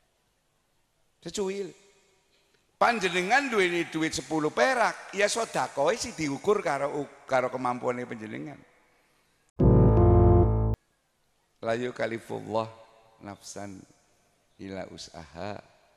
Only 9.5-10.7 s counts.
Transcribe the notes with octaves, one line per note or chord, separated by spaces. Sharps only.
A1 C3 E3 F#3
F2 F4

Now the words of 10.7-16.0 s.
La yukalifullah nafsan ila usaha